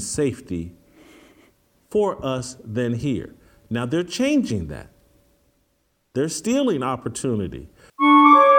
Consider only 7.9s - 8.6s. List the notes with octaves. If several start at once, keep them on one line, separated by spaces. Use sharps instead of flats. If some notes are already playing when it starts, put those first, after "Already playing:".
D4 C#6
D6
C#5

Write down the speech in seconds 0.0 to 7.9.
safety for us than here. Now they're changing that. They're stealing opportunity.